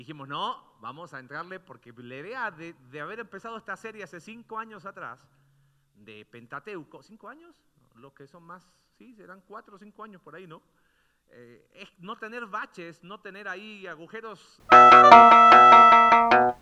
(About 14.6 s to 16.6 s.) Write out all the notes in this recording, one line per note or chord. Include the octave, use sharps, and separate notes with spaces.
B2 E5
B2
D5
A#3 E5
A#3
B2
A#3
A#3
A#3
B2